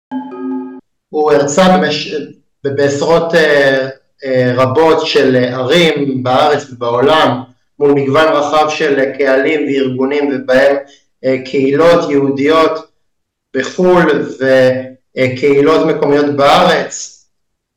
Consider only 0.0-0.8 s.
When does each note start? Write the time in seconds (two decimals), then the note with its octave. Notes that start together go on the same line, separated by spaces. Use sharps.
0.11 C4
0.31 F#4
0.51 C4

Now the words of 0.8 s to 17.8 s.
הוא הרצה במש... בעשרות רבות של ערים בארץ ובעולם מול מגוון רחב של קהלים וארגונים ובהם קהילות יהודיות בחו"ל ו... אה, קהילות מקומיות בארץ.